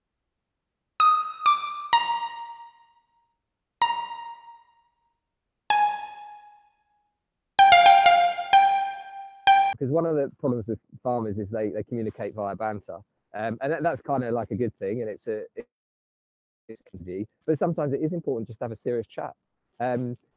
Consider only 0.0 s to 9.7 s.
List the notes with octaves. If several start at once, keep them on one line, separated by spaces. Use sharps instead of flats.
D#6
D6
A#5
A#5
G#5
G5
F5
G5
F5
G5
G5